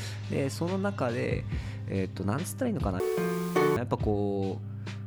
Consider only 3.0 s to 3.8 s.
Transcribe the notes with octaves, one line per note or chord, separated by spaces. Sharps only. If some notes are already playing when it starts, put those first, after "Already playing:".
Already playing: F#4 A4
F3
D3 F#4 A4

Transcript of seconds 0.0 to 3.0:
でその中でえっ、となんつったらいいのかな。